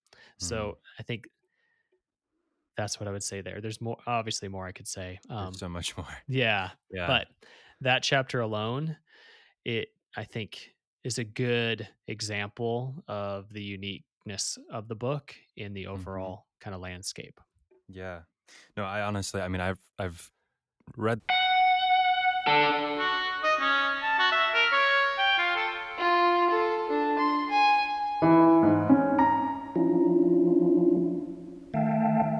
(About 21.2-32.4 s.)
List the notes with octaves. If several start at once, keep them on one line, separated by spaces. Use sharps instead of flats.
F#5
D4 A4
F#4
D#5
C#4
A5
F#4
E5
A#4
C#5
G5
F4
A4
F4
A4
D4
C6
G#5
E3
G#2
C#4
A#5
F3 C#4 D4 E4 F4
D#3 A3 E5 F5 G5 A5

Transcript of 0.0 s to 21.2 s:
Mm-hmm. So I think that's what I would say there. There's more, obviously more I could say. Um, so much more. Yeah, yeah. But that chapter alone, it I think is a good example of the unique uniqueness of the book in the mm-hmm. overall mm-hmm. kind of landscape. Yeah. No, I honestly, I mean, I've I've read